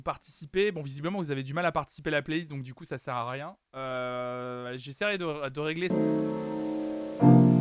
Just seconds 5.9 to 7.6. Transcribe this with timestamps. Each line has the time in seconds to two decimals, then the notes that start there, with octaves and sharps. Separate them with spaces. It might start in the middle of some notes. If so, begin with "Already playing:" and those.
Already playing: D#3 F#3 A3 C4 D#4
7.19 C3 F3 A#3 D4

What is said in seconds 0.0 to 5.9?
participez. Bon, visiblement, vous avez du mal à participer à la playlist, donc du coup, ça sert à rien. Euh, J'essaierai de, régler